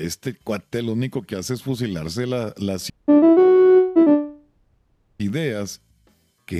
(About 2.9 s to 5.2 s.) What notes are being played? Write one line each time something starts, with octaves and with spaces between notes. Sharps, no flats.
D4
E4
F#4
E4
D4